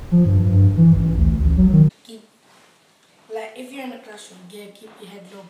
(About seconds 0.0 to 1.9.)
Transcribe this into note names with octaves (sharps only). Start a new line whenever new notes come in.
F3
G2
G2
E3
A1
D2
A1
F#3
D#3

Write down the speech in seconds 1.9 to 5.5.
Keep like if you're in the classroom, yeah, keep your head low.